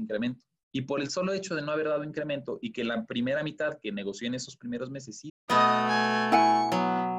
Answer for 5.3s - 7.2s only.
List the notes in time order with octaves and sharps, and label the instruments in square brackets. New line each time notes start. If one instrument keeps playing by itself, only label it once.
[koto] B2 B3 [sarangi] A3 [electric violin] D#5 D#6
[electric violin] G#5
[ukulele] E4 F#5 G#5 [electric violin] C#6 C#7
[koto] F#3 [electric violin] B3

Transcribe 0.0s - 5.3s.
incremento. Y por el solo hecho de no haber dado incremento y que la primera mitad que negocié en esos primeros meses sí